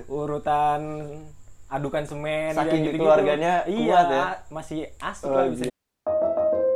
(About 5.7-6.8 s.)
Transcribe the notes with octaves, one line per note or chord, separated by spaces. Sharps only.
D#5
E5
D#5
C5